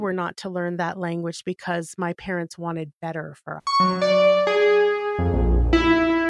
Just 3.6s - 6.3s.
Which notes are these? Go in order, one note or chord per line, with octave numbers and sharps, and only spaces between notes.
C#6
F#3
D5
G#4
F2
A#1
E4
E4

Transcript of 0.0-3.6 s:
were not to learn that language because my parents wanted better for